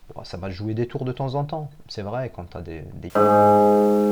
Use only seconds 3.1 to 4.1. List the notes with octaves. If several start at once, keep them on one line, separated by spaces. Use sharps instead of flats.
G#2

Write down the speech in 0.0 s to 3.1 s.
Ça va jouer des tours de temps en temps, c'est vrai, quand t'as des, des